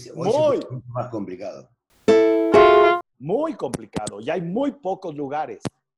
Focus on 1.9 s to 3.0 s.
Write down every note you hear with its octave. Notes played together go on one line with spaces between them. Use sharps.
E4 A4
F4 F#4 G#4 E5